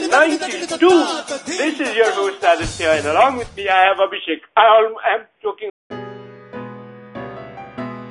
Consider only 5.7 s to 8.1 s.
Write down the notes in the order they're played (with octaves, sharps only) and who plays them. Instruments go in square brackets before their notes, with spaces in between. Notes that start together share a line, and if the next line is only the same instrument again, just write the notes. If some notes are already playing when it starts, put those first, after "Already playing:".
[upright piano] B2 G3 B3 G#4
B2 G#3 B3 B4
C#2 B2 G3 B3 C#5
E5
G5
B2 G#3 B3 E5